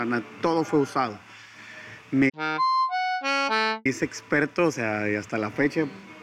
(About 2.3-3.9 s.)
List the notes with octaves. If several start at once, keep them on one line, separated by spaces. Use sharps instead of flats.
D#3
C6
F#5
C#4
A3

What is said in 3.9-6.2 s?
hice experto, o sea, y hasta la fecha,